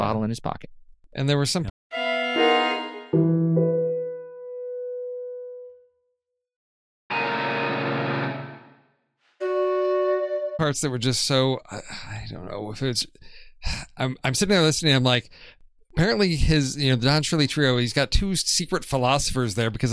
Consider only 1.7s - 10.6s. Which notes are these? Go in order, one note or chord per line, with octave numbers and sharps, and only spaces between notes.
B3 E5 F5
D#4 E4 G#4 A#4 F#5 C6
E3
B4
A#2 C#3 A3 A#3 G#5 A#5
F#4 D5